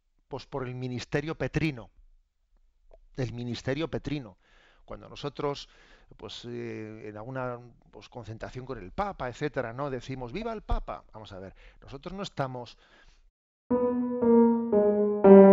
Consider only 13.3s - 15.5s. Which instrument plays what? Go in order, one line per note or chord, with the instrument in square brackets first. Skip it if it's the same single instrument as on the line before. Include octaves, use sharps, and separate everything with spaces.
[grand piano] B3
A#3
G#3
G3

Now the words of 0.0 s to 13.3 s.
pues por el ministerio petrino. El ministerio petrino. Cuando nosotros, pues eh, en alguna pues, concentración con el Papa, etcétera, no decimos viva el Papa. Vamos a ver, nosotros no estamos